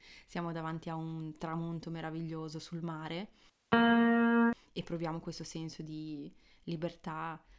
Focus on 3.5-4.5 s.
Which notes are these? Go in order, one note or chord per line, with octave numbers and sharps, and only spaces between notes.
A#3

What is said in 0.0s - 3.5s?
siamo davanti a un tramonto meraviglioso sul mare